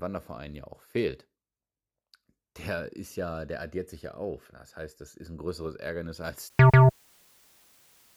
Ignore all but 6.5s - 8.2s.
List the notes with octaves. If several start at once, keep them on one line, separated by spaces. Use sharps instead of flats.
C3
C3